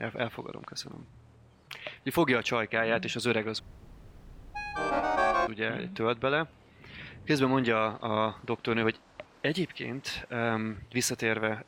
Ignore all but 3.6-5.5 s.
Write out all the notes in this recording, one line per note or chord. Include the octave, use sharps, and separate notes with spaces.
G#5
G2 D#3 D6 G6
D#3 A#3 C#4 D4
D#4 F#5
A3 F#4 C#5 G5 D6 G6
D2 F4 C5 C#6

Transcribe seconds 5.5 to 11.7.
ugye tölt bele. Közben mondja a, a doktornő, hogy egyébként um, visszatérve,